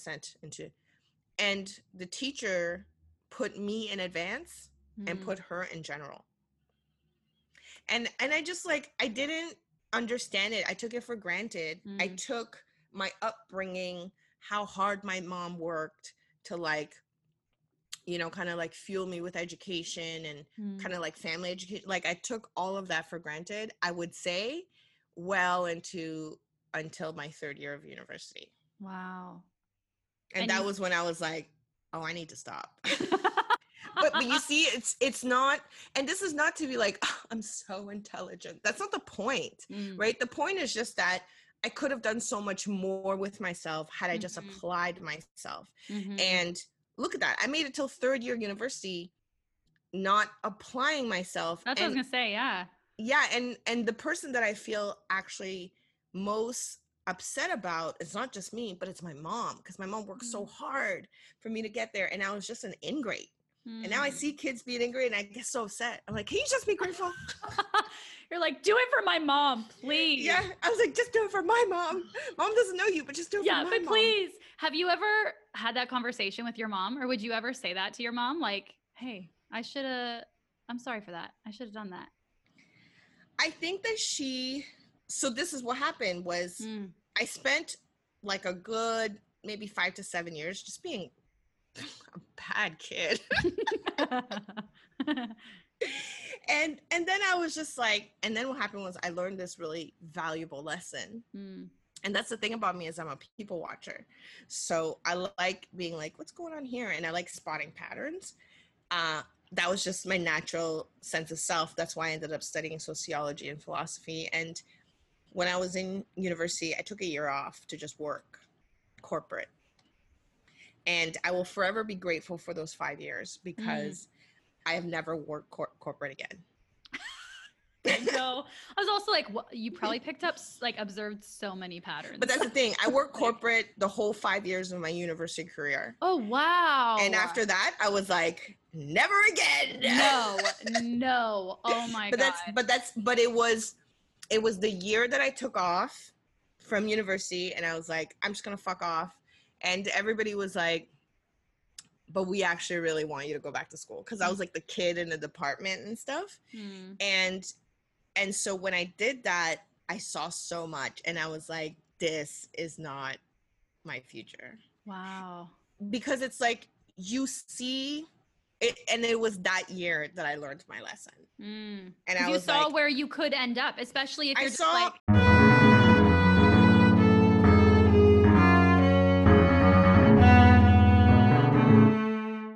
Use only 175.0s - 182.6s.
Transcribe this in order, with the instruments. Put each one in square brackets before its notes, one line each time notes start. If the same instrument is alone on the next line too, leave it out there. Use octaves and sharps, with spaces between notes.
[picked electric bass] G#2
[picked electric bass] F#2 [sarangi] B4
[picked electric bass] F2 G#2
A2 C#3
B2 D3
A2 C#3
G#2 B2
F#2 A2
F2 G#2
[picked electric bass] F2 [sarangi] B4
[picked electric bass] F#2
F2 G#2
F#2 A2
[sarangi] A4
[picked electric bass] F2 G#2 [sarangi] A4
[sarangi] G#4
[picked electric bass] G#2
[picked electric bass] F#2 [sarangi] F4
[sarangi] C#4
[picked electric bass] F2 G#2 [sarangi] C#4
[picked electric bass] F2
F2
F#2
F#2
F#2
F2 G#2
B2
A2 C#3
[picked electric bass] F2 G#2 [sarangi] B3
[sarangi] B3
[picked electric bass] G#2 B2
B2 D3
[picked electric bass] B2 D3 [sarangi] A3
[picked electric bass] A2 C#3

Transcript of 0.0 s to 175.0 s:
sent into. And the teacher put me in advance and Mm. put her in general. And and I just like I didn't understand it. I took it for granted. I Mm. took my upbringing, how hard my mom worked to like you know, kind of like fuel me with education and Mm. kind of like family education. Like I took all of that for granted. I would say well into until my third year of university. Wow. And, And that you- was when I was like, oh, I need to stop. but but you see, it's it's not, and this is not to be like, "Oh, I'm so intelligent. That's not the point, Mm. right? The point is just that I could have done so much more with myself had I just Mhm. applied myself. Mhm. And look at that. I made it till third year university, not applying myself. That's what I was gonna say. Yeah. yeah, and and the person that I feel actually most upset about it's not just me, but it's my mom because my mom worked so Mm. hard for me to get there, and I was just an ingrate. And now I Mm. see kids being ingrate, and I get so upset. I'm like, can you just be grateful? You're like, do it for my mom, please. yeah, I was like, just do it for my mom. Mom doesn't know you, but just do it Yeah, for my mom. Yeah, but mom. please. Have you ever had that conversation with your mom, or would you ever say that to your mom? Like, hey, I should have. I'm sorry for that. I should have done that. I think that she. So this is what happened was Mm. I spent like a good maybe five to seven years just being a bad kid. and and then I was just like, and then what happened was I learned this really valuable lesson. Mm. And that's the thing about me is I'm a people watcher. So I like being like, what's going on here? And I like spotting patterns. Uh, that was just my natural sense of self. That's why I ended up studying sociology and philosophy. And when I was in university, I took a year off to just work corporate. And I will forever be grateful for those five years because I have never worked cor- corporate again. No, I was also like, what, you probably picked up, like, observed so many patterns. But that's the thing. I worked corporate the whole five years of my university career. oh wow. And after that, I was like, never again. no, no. Oh my god. but god. that's but that's but it was it was the year that I took off from university and I was like, I'm just gonna fuck off. And everybody was like, but we actually really want you to go back to school. Cause I was like the kid in the department and stuff. Hmm. And and so when I did that, I saw so much and I was like, this is not my future. Wow. Because it's like you see it and it was that year that I learned my lesson. Mm. And I you saw like, where you could end up, especially if I saw like,